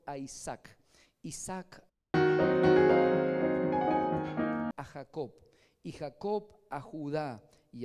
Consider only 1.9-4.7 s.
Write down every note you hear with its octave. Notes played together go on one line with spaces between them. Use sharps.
D#3 F#4
F#3 C4 D#4
D#3 F#4
G#4
F#3 C4 D#4 F5
D#3
F#3 C4 D#4
D#3
G#5
F#5
F#3 C4 D#4 G#5
D#3
A#3 D#4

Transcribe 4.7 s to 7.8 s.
a Jacob y Jacob a Judá y